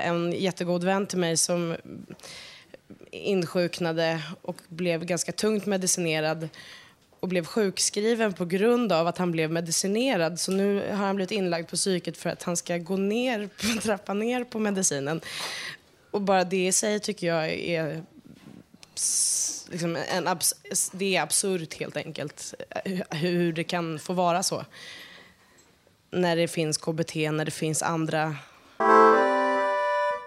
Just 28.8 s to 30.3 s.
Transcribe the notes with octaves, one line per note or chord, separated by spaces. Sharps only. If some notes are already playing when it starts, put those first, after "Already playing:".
Already playing: A3 E4 G4
A4 C5
C4 G4 B4 D5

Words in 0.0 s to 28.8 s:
En jättegod vän till mig som insjuknade och blev ganska tungt medicinerad och blev sjukskriven på grund av att han blev medicinerad. Så nu har han blivit inlagd på psyket för att han ska gå ner, trappa ner på medicinen. Och bara det i sig tycker jag är liksom en abs- det är absurt helt enkelt. Hur det kan få vara så. När det finns KBT, när det finns andra